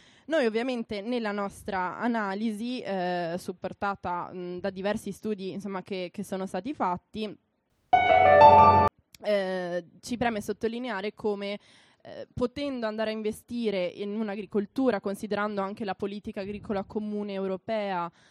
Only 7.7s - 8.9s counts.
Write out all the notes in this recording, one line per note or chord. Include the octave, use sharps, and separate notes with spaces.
F#5
E5
D5
A5
D6